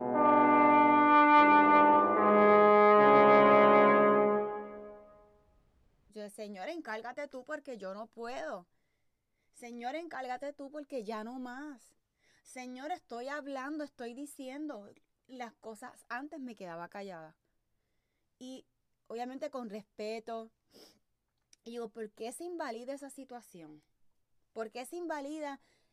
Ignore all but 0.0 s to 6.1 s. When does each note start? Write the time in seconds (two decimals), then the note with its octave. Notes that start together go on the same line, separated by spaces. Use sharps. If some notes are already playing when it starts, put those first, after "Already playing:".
Already playing: C#2 B2
0.15 D4
1.36 A1 G#2 E3
2.16 G#3
2.96 D2 C#3 E3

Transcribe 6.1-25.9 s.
Yo, Señor, encárgate tú porque yo no puedo. Señor, encárgate tú porque ya no más. Señor, estoy hablando, estoy diciendo las cosas. Antes me quedaba callada. Y obviamente con respeto, y digo, ¿por qué se invalida esa situación? ¿Por qué se invalida